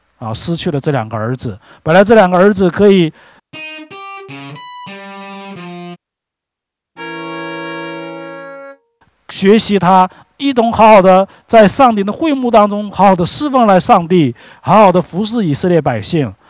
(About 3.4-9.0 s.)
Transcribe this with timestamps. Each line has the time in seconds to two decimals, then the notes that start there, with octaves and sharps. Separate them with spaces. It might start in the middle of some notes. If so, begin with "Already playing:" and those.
3.54 D#4
3.91 G4
4.29 C#3
4.56 B5
4.87 G3
5.56 F3
6.98 E3 C#4 A#4 C#5